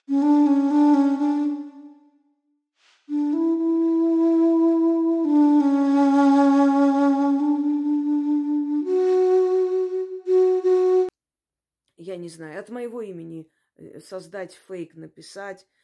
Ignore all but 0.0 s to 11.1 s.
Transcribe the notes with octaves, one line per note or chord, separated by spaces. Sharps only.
C#4
D4
C#4
D4
C#4
D4
D4
E4
E4
D4
C#4
D4
F#4
F#4
F#4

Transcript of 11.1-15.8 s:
Я не знаю, от моего имени э, создать фейк, написать,